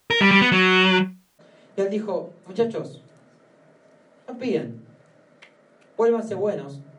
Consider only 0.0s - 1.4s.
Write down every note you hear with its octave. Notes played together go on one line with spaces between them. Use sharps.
A#4
G3
G3
B3
F#3